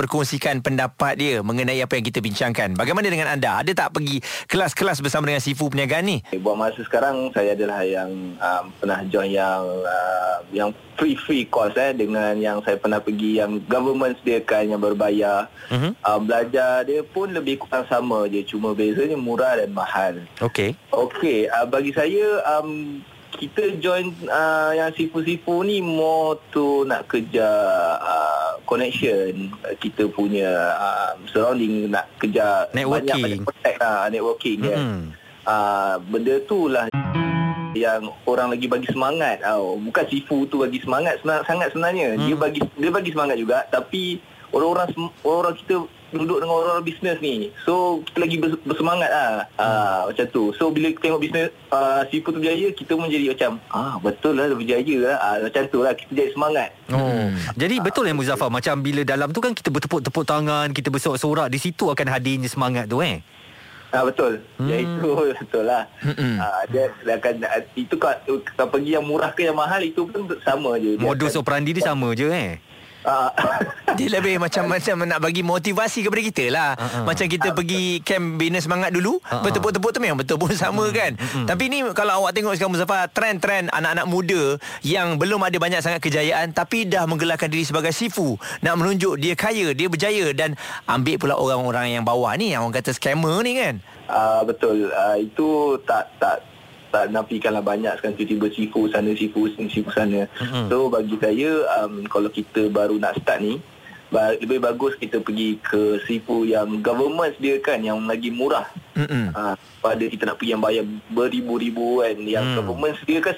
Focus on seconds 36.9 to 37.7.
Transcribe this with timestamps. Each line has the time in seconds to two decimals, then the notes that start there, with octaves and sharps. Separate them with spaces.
36.94 C#3
37.04 F#2
37.15 E3